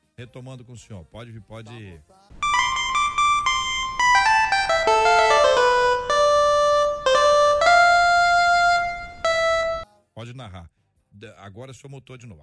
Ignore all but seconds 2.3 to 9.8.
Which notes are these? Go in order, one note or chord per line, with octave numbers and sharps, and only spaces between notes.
D6
B5
C6
C6
D6
D6
C6
B5
G5
A5
G5
E5
A4
F5
E5
D5
C5
B4
D5
C5
D5
E5
F5
E5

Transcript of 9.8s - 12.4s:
pode narrar. Agora o senhor mutou de novo.